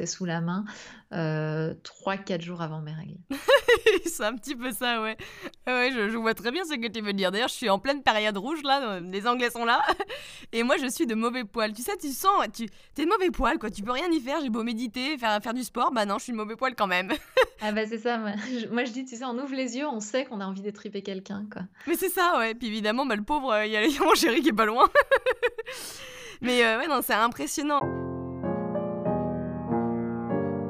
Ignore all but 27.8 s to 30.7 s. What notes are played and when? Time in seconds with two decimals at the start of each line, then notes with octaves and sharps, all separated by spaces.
27.81 F2 C3 F3 C5
28.43 A#2 F3 G#3 C#5
28.75 D5
29.05 E2 B2 G3 D#5
29.68 A#2 F3 A#3
30.29 G2 D3 G3 A#3 C#5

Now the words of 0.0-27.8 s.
sous la main, heu, 3-4 jours avant mes règles. C'est un petit peu ça, ouais. Ouais, ouais, je je vois très bien ce que tu veux dire. D'ailleurs, je suis en pleine période rouge là, heu, les Anglais sont là et moi je suis de mauvais poil. Tu sais, tu sens, tu tu es de mauvais poil quoi, tu peux rien y faire, j'ai beau méditer, faire faire du sport, bah non, je suis de mauvais poil quand même. Ah bah, c'est ça, moi je moi je dis, tu sais, on ouvre les yeux, on sait qu'on a envie d'étriper quelqu'un, quoi. Mais c'est ça, ouais. Puis évidemment, bah, le pauvre, heu, il y a mon chéri qui est pas loin. Mais heu, ouais, non, c'est impressionnant.